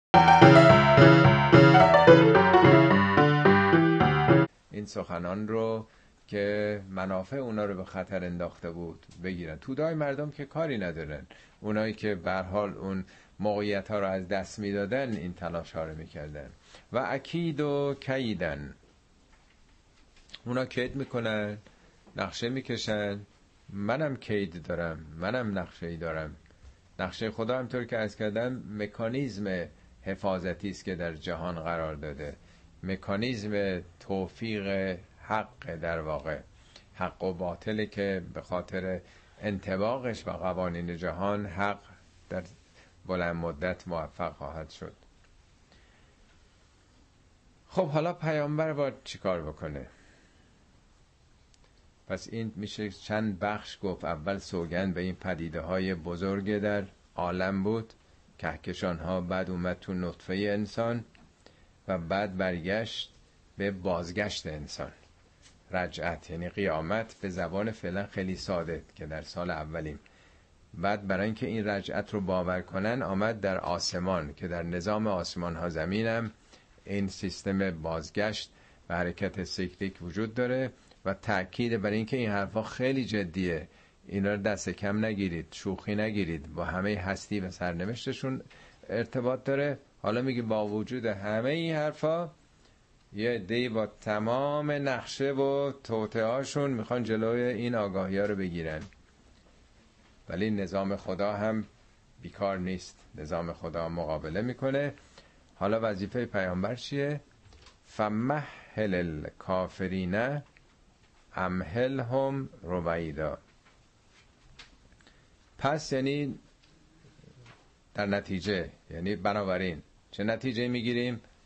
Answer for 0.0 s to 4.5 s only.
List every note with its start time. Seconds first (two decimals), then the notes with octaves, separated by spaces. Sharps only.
0.14 E2 G5
0.28 G5
0.41 C#3 E3 G5
0.55 E5
0.69 C#2
0.97 C#3 E3
1.24 C#2
1.52 C#3 E3
1.74 F#5
1.80 E2 E5
1.94 D5
2.07 C#3 E3 B4
2.21 A4
2.35 F#2 G4
2.53 F#4
2.62 C#3 E3
2.71 E4
2.90 G2
3.17 D3
3.45 G2 G4
3.73 E3
4.00 D2
4.28 C#3 E3